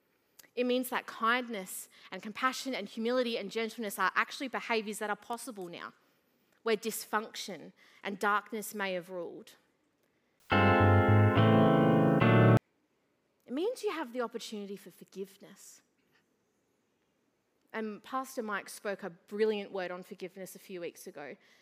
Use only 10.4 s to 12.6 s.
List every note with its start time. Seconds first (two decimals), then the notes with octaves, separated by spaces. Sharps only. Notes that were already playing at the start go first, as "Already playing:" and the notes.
10.52 G2 G#3 C4 F4 A4
10.80 G2
11.08 G#2
11.36 A2 C#3 E3 A3 C4
11.79 A#2
12.21 A#2 D#3 F#3 A3 D4